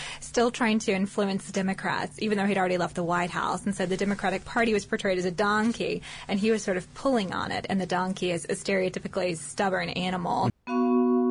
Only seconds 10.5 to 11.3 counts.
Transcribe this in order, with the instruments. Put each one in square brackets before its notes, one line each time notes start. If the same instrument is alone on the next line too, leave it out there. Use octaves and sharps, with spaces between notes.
[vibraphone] B3 F#4 F5 C#6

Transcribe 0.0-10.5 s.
still trying to influence the Democrats, even though he'd already left the White House. And so the Democratic Party was portrayed as a donkey, and he was sort of pulling on it. And the donkey is a stereotypically stubborn animal.